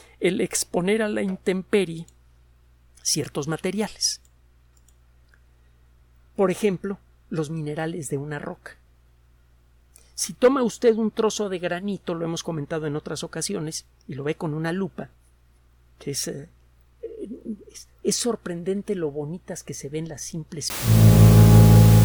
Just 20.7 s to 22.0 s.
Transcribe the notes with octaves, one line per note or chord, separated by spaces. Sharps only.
A1 G#2